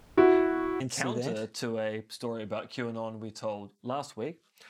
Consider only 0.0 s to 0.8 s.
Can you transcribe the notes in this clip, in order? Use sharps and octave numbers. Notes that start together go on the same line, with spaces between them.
E4 F#4